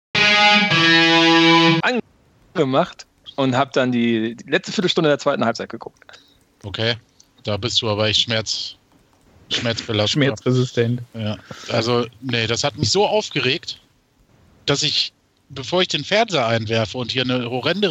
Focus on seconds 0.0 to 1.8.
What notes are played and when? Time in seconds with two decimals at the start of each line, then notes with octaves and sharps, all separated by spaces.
0.16 G#3 G#4
0.72 E3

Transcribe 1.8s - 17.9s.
angemacht und habe dann die, die, letzte Viertelstunde der zweiten Halbzeit geguckt. Okay, da bist du aber echt Schmerz, schmerzbelastet. Schmerzresistent. Ja, also nee, das hat mich so aufgeregt, dass ich, bevor ich den Fernseher einwerfe und hier eine horrende